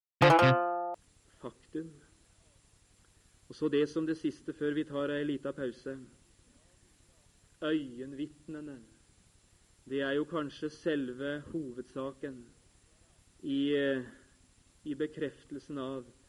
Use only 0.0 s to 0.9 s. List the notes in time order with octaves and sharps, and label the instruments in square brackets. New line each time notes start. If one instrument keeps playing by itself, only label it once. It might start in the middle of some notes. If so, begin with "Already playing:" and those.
[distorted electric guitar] D3 [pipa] F3
[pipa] E3
[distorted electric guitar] C3 [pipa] F3